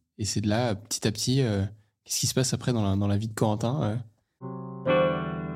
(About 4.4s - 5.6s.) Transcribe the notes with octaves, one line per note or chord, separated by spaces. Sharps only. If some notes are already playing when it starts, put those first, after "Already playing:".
Already playing: C3 F#3
E2 D3 G3 D4 F#4 C5